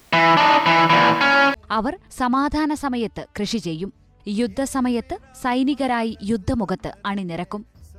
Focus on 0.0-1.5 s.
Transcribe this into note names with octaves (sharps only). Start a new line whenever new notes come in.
E3
D4 D#4
E3
A#2 E3
C#4